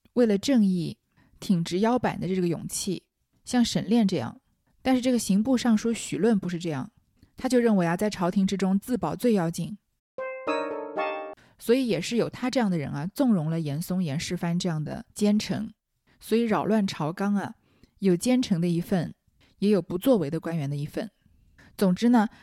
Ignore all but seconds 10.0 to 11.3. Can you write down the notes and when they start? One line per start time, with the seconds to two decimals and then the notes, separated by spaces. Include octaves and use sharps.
10.18 C5
10.47 D4 D#4 A#4 C#5 D#6 E6
10.71 A4
10.96 D#4 G4 D#5 F5 A5 C#6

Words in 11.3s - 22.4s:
所以也是有他这样的人啊，纵容了严嵩、严世蕃这样的奸臣，所以扰乱朝纲啊，有奸臣的一份，也有不作为的官员的一份。总之呢，